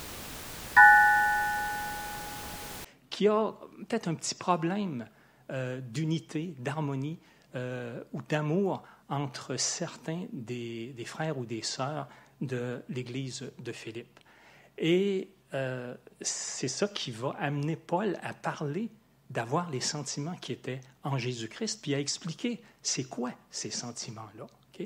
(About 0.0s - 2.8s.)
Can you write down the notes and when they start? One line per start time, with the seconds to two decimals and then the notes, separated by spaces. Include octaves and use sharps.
0.77 G#5 B5 F#6 A6 A#6